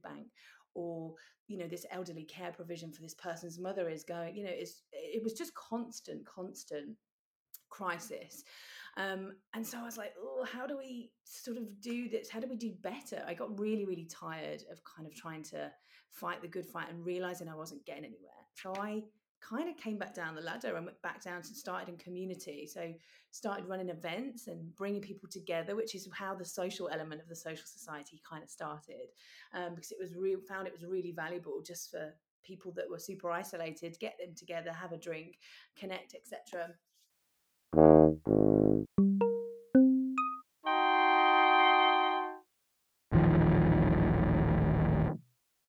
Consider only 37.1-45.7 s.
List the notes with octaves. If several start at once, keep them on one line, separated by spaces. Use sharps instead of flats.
D#2
G#1
G3
A#4
C4
D#6
D#4 F#4 D#5 G5 A5 C6
D#1 A1 D#3 F3